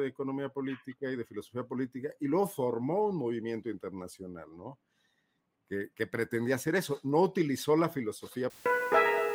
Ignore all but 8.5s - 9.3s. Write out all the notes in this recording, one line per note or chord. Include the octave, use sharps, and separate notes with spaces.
B4
G#4 A#4 E5 G#5
A#5
E5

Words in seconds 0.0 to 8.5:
de economía política y de filosofía política y luego formó un movimiento internacional, ¿no? Que, que, pretendía hacer eso. No utilizó la filosofía